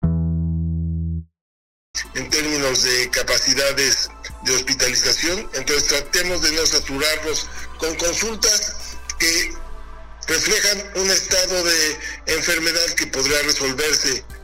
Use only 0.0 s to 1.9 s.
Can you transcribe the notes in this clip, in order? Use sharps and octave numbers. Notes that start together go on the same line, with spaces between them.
E2 E3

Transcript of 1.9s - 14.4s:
en términos de capacidades de hospitalización, entonces tratemos de no saturarlos con consultas que reflejan un estado de enfermedad que podría resolverse